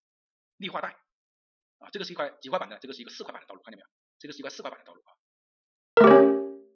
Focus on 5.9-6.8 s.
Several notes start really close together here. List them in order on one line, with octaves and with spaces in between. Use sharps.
A#4 A3 G4 C#5 C#4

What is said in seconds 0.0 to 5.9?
绿化带啊，这个是一块几块板的，这个是一个四块板的道路，看见没有？这个是一块四块板的道路啊。